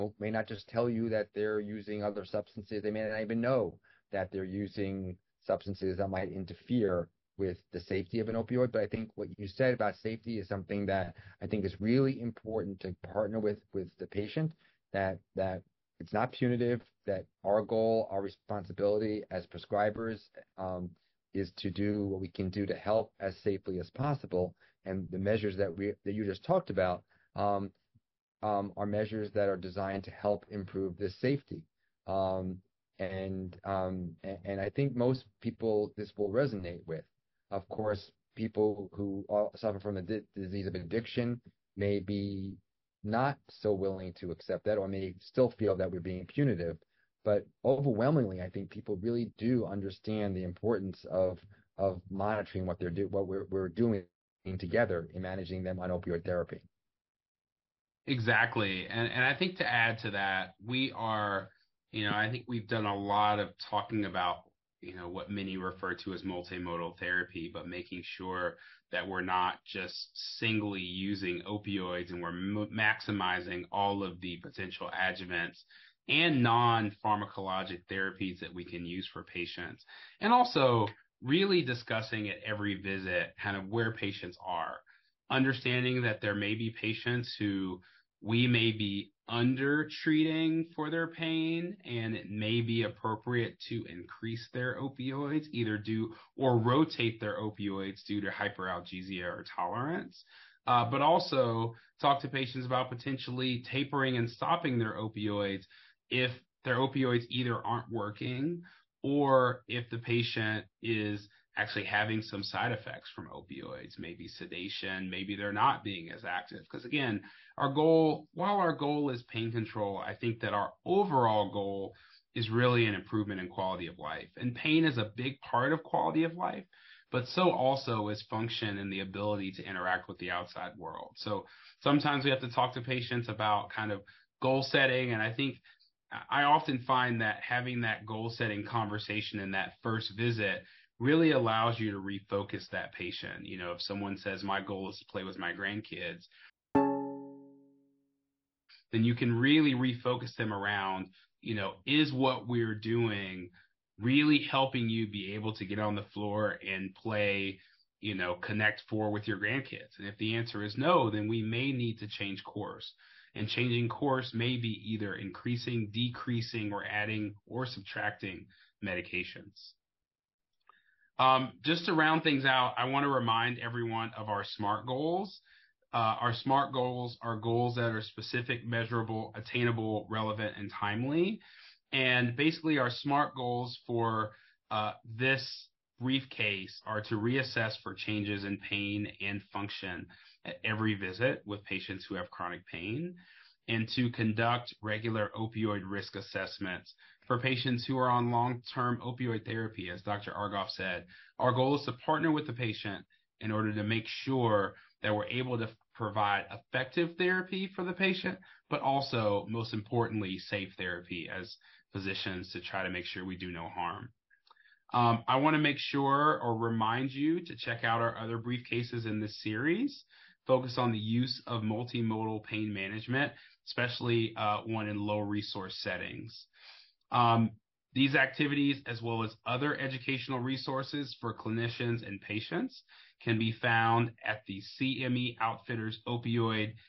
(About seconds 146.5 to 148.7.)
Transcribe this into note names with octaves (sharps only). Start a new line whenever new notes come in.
C#4 G#4 A5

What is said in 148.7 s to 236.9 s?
then you can really refocus them around, you know, is what we're doing really helping you be able to get on the floor and play, you know, connect four with your grandkids? And if the answer is no, then we may need to change course. And changing course may be either increasing, decreasing, or adding or subtracting medications. Um, just to round things out, I want to remind everyone of our SMART goals. Uh, our SMART goals are goals that are specific, measurable, attainable, relevant, and timely. And basically, our SMART goals for uh, this briefcase are to reassess for changes in pain and function at every visit with patients who have chronic pain, and to conduct regular opioid risk assessments for patients who are on long-term opioid therapy, as Dr. Argoff said. Our goal is to partner with the patient in order to make sure that we're able to provide effective therapy for the patient, but also, most importantly, safe therapy as physicians to try to make sure we do no harm. Um, I want to make sure or remind you to check out our other briefcases in this series, focus on the use of multimodal pain management, especially uh, one in low resource settings. Um, these activities, as well as other educational resources for clinicians and patients, can be found at the CME Outfitters Opioid